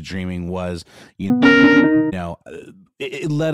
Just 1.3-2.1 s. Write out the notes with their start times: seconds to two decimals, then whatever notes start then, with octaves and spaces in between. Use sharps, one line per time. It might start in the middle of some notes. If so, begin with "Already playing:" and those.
Already playing: B3
1.43 C#4 A#4
1.64 D4
1.84 D#4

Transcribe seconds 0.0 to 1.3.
dreaming was you